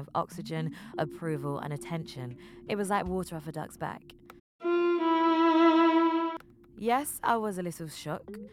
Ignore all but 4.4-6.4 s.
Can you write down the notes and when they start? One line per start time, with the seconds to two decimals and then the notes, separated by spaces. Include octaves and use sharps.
4.63 F4
5.02 E4